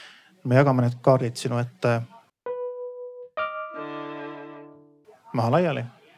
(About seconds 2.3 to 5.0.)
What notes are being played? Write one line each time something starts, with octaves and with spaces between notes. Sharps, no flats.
B4
D#5 D6 F6
D3 E4